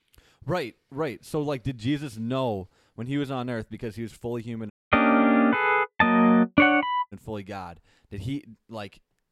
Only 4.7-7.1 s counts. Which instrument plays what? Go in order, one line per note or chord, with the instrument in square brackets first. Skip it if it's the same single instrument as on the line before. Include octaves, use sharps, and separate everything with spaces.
[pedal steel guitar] A#3 C#4 D4 G4 D#5
G#4 A4 B4
F#3 A#3 D#5 A5
D4 C#5 F#5
B5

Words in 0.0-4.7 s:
Right, right. So like did Jesus know when he was on earth because he was fully human